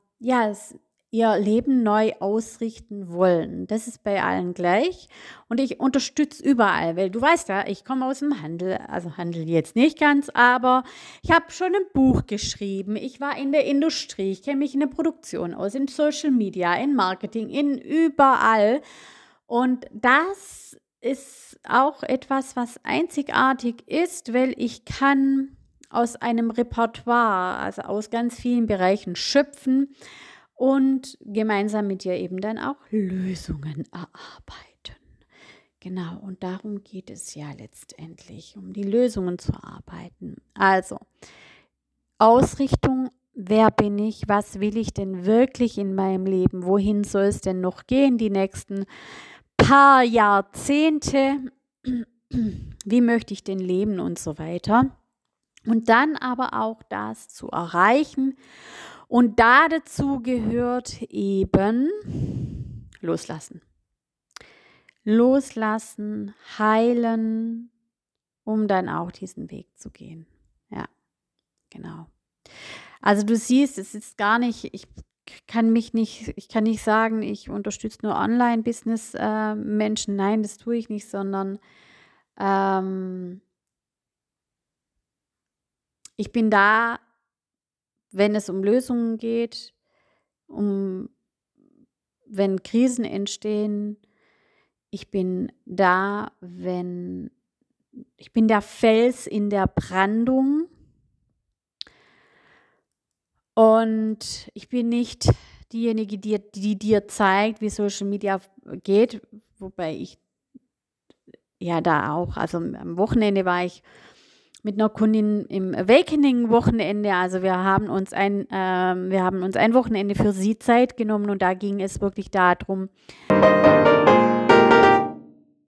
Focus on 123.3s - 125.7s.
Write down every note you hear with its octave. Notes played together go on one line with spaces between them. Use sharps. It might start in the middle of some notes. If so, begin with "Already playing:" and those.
Already playing: G2 D#3 G3 A#3 C5 D#5
C5 D#5
G2 D#3 G3 A#3 C5 D#5
A#4 D5
A#2 G#3 G#4 C5
A#2 G#3 G4 A#4
G4 A#4
G4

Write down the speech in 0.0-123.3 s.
ja, ihr Leben neu ausrichten wollen. Das ist bei allen gleich. Und ich unterstütze überall, weil du weißt ja, ich komme aus dem Handel, also Handel jetzt nicht ganz, aber ich habe schon ein Buch geschrieben. Ich war in der Industrie, ich kenne mich in der Produktion aus, in Social Media, in Marketing, in überall. Und das ist auch etwas, was einzigartig ist, weil ich kann aus einem Repertoire, also aus ganz vielen Bereichen schöpfen und gemeinsam mit dir eben dann auch Lösungen erarbeiten. Genau, und darum geht es ja letztendlich, um die Lösungen zu erarbeiten. Also, Ausrichtung, wer bin ich, was will ich denn wirklich in meinem Leben, wohin soll es denn noch gehen die nächsten paar Jahrzehnte, wie möchte ich denn leben und so weiter. Und dann aber auch das zu erreichen und da dazu gehört eben loslassen. Loslassen, heilen, um dann auch diesen Weg zu gehen. Ja, genau. Also du siehst, es ist gar nicht, ich kann mich nicht, ich kann nicht sagen, ich unterstütze nur Online-Business-Menschen. Äh, Nein, das tue ich nicht, sondern ähm, ich bin da wenn es um Lösungen geht, um wenn Krisen entstehen. Ich bin da, wenn ich bin der Fels in der Brandung. Und ich bin nicht diejenige, die, die dir zeigt, wie Social Media geht, wobei ich ja da auch, also am Wochenende war ich mit einer Kundin im Awakening-Wochenende. Also wir haben uns ein, äh, wir haben uns ein Wochenende für sie Zeit genommen und da ging es wirklich darum,